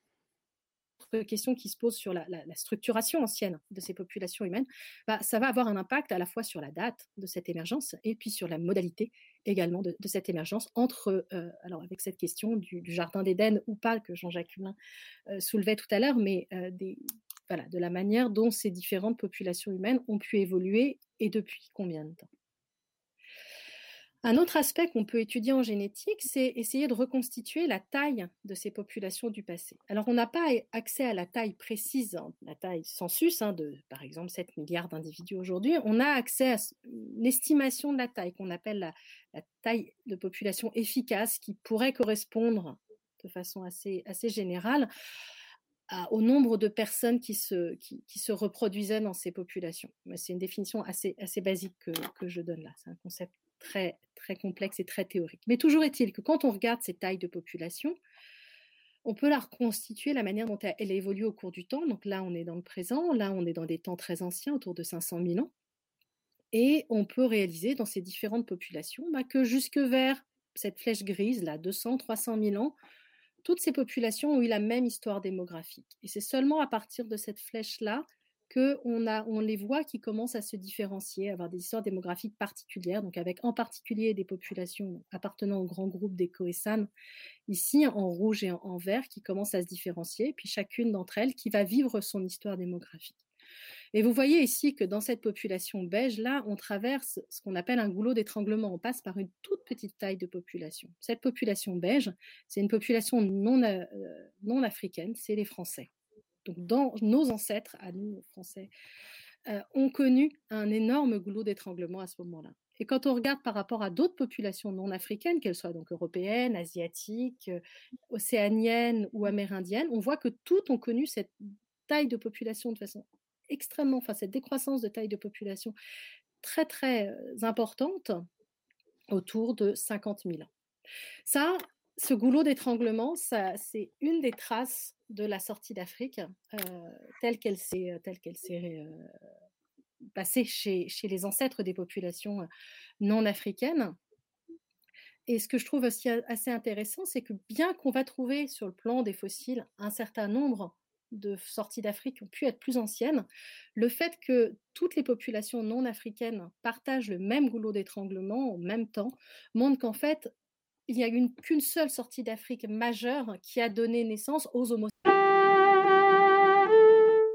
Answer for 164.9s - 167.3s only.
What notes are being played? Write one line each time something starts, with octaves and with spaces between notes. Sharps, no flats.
G4
G4
A4